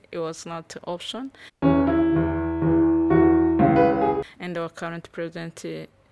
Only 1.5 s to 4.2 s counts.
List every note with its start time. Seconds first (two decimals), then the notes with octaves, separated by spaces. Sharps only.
1.62 E2 E3 C#4
1.87 E4
2.12 E2 E3
2.62 E2 E3
3.10 E2 E3 F#4
3.59 C#2 C#3 E3
3.76 B4
4.01 G#4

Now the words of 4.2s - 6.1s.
And our current president uh,